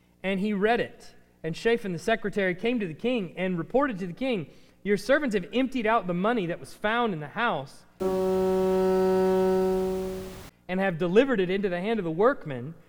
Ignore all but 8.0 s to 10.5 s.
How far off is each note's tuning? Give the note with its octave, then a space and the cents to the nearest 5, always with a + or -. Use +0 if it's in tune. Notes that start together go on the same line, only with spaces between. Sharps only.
F#3 +25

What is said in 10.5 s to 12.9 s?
and have delivered it into the hand of the workmen